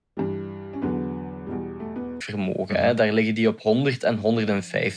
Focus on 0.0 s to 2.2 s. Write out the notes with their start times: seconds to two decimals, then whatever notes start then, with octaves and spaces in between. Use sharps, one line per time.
0.17 G2 E3 G3
0.73 C#4
0.82 E2 D3 F#3 B3
1.47 E2 B2 G3
1.80 A3
1.96 B3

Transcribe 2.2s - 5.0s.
vermogen. Hè. Daar liggen die op 100 en 105